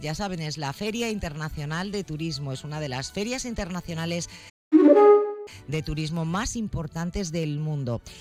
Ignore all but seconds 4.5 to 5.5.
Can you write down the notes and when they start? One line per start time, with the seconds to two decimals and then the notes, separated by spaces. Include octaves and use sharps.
4.72 D#4
4.78 F#4
4.83 D4
4.89 D5
4.94 G#4